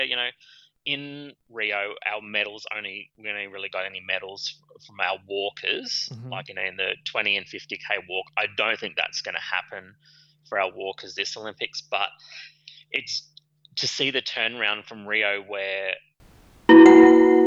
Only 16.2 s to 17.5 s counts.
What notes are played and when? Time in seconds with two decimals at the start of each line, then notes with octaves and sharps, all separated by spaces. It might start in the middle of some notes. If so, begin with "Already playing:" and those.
16.69 A#3 E4 F#4 B4
16.86 F#5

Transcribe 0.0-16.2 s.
You know, in Rio, our medals only we only really got any medals from our walkers, Mhm. like you know in the 20 and 50k walk. I don't think that's going to happen for our walkers this Olympics, but it's to see the turnaround from Rio where